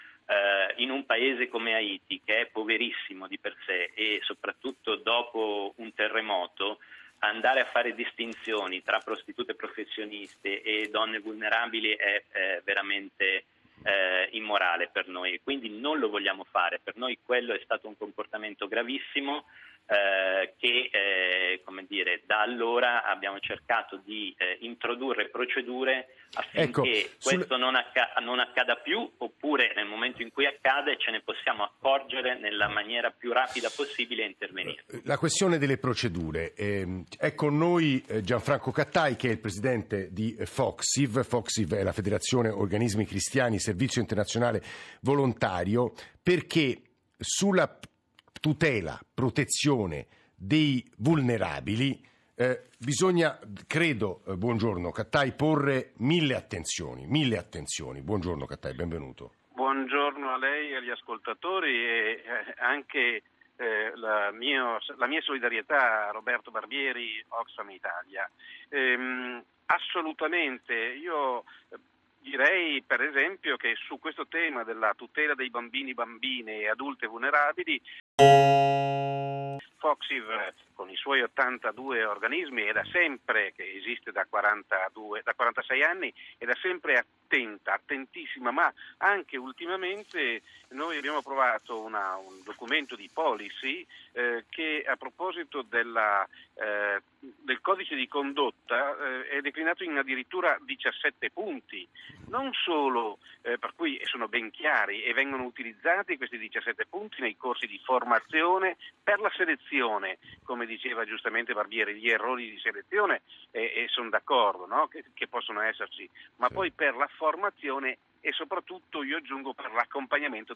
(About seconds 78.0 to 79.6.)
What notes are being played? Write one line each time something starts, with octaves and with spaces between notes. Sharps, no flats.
C#3